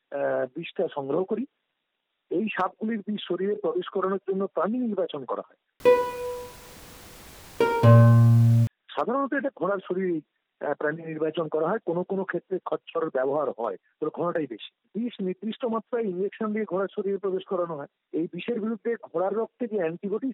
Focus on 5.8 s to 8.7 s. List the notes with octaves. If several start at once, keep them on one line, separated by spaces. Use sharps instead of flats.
B4
A#4
A#2